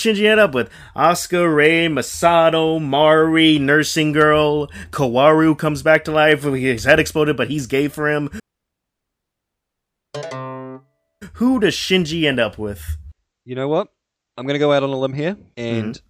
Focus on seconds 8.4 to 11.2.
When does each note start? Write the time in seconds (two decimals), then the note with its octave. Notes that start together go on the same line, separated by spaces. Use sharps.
10.14 D3
10.23 E3
10.31 C3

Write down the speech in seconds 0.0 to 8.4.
Shinji end up with? Asuka, Rei, Misato, Mari, Nursing Girl, Kaworu comes back to life, his head exploded, but he's gay for him.